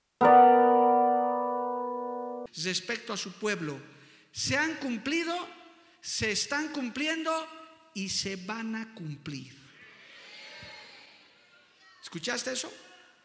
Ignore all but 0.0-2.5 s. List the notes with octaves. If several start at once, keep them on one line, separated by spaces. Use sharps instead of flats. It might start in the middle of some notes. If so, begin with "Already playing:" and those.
B3 A#4 D5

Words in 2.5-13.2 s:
respecto a su pueblo, se han cumplido, se están cumpliendo y se van a cumplir. ¿Escuchaste eso?